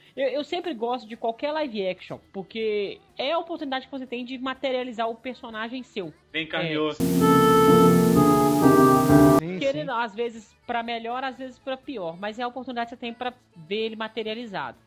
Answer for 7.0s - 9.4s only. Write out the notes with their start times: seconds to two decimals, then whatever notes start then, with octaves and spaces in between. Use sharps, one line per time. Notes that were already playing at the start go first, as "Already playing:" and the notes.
Already playing: C#2 C3 F3 A#3
7.21 C#2 A4
7.67 C3 F3 A#3
8.15 D2 G#4
8.62 C3 D#3 G4
9.09 D2 G4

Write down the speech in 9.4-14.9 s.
Sim, Querendo, sim. às vezes pra melhor, às vezes pra pior, mas é a oportunidade que você tem pra ver ele materializado.